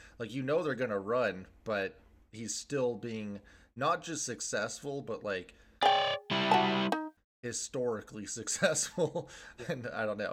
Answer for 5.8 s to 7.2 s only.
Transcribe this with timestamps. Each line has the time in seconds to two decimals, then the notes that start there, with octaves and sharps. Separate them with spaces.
5.83 G#4 C#5 D5 G5
6.31 G3 E4
6.51 F#4 A5
6.92 D#4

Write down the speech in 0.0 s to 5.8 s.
Like you know they're gonna run, but he's still being not just successful, but like